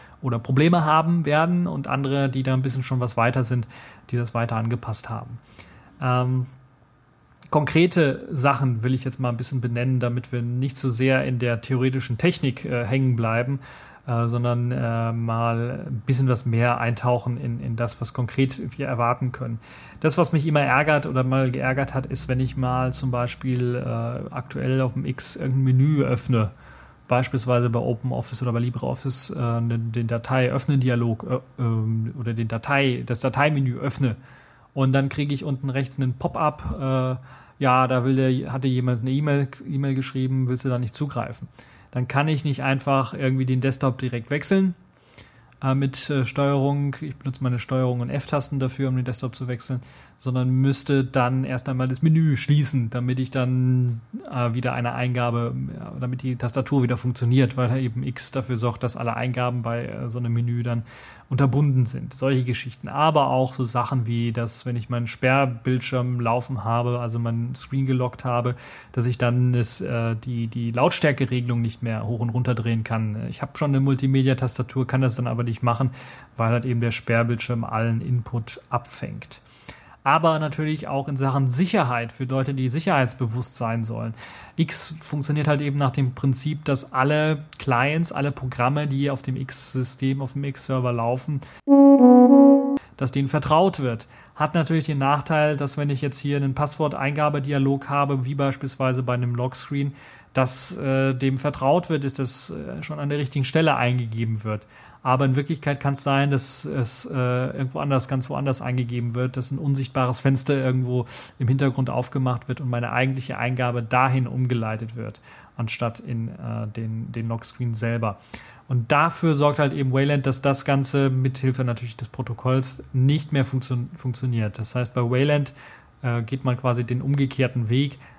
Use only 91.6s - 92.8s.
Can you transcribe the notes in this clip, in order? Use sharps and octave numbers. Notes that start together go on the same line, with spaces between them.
C#4
B3
C#4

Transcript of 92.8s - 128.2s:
dass denen vertraut wird. Hat natürlich den Nachteil, dass wenn ich jetzt hier einen Passworteingabedialog habe, wie beispielsweise bei einem Logscreen, dass äh, dem vertraut wird, ist das äh, schon an der richtigen Stelle eingegeben wird. Aber in Wirklichkeit kann es sein, dass es äh, irgendwo anders, ganz woanders eingegeben wird, dass ein unsichtbares Fenster irgendwo im Hintergrund aufgemacht wird und meine eigentliche Eingabe dahin umgeleitet wird, anstatt in äh, den, den Lockscreen selber. Und dafür sorgt halt eben Wayland, dass das Ganze mithilfe natürlich des Protokolls nicht mehr funktio funktioniert. Das heißt, bei Wayland äh, geht man quasi den umgekehrten Weg